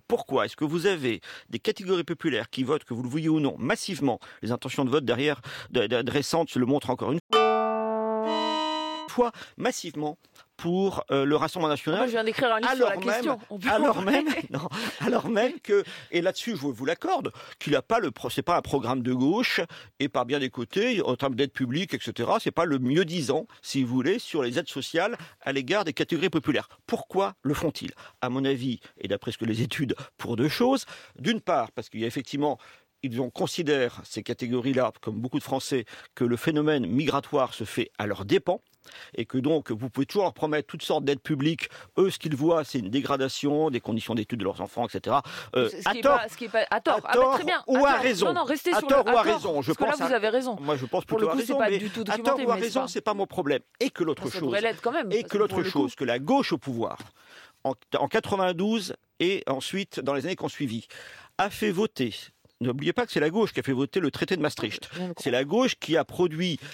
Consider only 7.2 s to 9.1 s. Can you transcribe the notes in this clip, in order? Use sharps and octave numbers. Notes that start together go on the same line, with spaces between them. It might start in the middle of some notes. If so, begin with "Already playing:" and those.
A3 A4 E5 F#5 D6
D#4 B5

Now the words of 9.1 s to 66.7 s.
fois, massivement pour euh, le Rassemblement national. Moi, je viens d'écrire un livre sur la alors question. même, On peut- alors même, non, alors même que, et là-dessus, je vous l'accorde, qu'il n'a pas le, pro- c'est pas un programme de gauche, et par bien des côtés, en termes d'aide publique, etc., c'est pas le mieux disant, si vous voulez, sur les aides sociales à l'égard des catégories populaires. Pourquoi le font-ils? À mon avis, et d'après ce que les études, pour deux choses. D'une part, parce qu'il y a effectivement ils ont considèrent ces catégories-là, comme beaucoup de Français, que le phénomène migratoire se fait à leurs dépens et que donc vous pouvez toujours leur promettre toutes sortes d'aides publiques. Eux, ce qu'ils voient, c'est une dégradation des conditions d'études de leurs enfants, etc. Euh, Ce qui à est tort, pas, ce qui est pas, à tort. à Ah bah, très bien. ou à tort. raison. Non, non, restez À sur tort le, ou à tort, raison. Je parce que là, pense à- vous avez raison. moi je pense Pour plutôt le à coup, c'est raison, pas mais du tout à tort ou à raison, c'est pas mon problème. Et que l'autre Enfin, chose, quand même. et que l'autre chose, que la gauche au pouvoir, en, en 92 et ensuite dans les années qui ont suivi, a fait voter. N'oubliez pas que c'est la gauche qui a fait voter le traité de Maastricht. C'est la gauche qui a produit